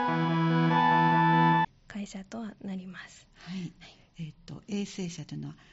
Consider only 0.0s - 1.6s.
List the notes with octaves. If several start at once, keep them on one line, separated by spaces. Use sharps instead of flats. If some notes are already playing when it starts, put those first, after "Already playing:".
Already playing: B3 G#5
E3
E3
B3
B3 A5
E3
E3
B3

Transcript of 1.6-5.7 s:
会社とはなります。はい。はい、えっ、と、衛星車というのは、